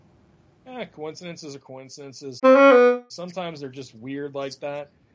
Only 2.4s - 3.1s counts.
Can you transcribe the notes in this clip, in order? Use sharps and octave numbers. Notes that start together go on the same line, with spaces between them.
C4
C#4
B3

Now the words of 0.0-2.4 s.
Eh, coincidences are coincidences.